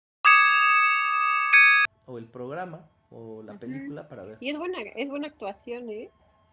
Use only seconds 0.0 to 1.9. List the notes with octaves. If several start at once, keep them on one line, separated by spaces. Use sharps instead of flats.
D6 D#6 G#6 C#7 E7
G#6 C#7 D#7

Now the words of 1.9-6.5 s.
o el programa, o la película para ver. Y es buena, es buena actuación, ¿eh?